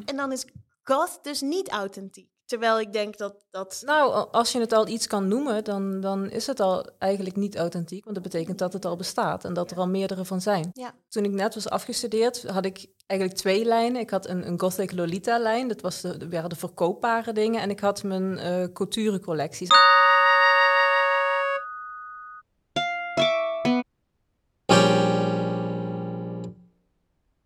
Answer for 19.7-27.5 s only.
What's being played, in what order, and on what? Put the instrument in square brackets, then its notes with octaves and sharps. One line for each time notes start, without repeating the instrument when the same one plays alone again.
[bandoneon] C#5 [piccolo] A#5 [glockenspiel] D#6 F#6
[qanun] F5
E5 C#6 D6
B3
[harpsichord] A#1 G3 C#4 C#5 D5 G5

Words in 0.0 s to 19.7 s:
En dan is goth dus niet authentiek. Terwijl ik denk dat dat... Nou, als je het al iets kan noemen, dan, dan is het al eigenlijk niet authentiek. Want dat betekent dat het al bestaat en dat er al meerdere van zijn. Ja. Toen ik net was afgestudeerd, had ik eigenlijk twee lijnen. Ik had een, een Gothic Lolita-lijn, dat was de, waren de verkoopbare dingen. En ik had mijn eh couture-collecties.